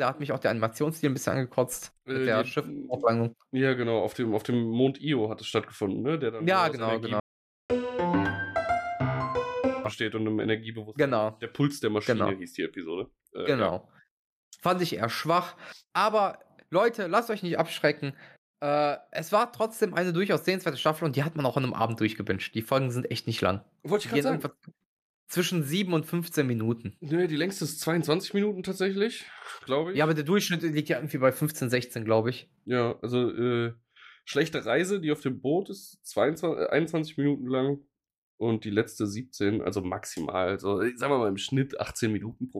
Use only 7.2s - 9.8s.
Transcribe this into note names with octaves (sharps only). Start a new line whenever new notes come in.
B3
F3
G2
G6
E5
F5
C2
C6
B4
C4